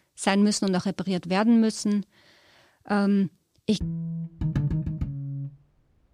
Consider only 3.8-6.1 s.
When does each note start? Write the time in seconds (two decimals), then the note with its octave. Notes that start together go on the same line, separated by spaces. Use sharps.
3.81 E3
4.41 D#3
4.56 D3
4.71 D#3
4.86 D#3
5.01 C#3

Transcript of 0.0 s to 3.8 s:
sein müssen und auch repariert werden müssen. Ähm, ich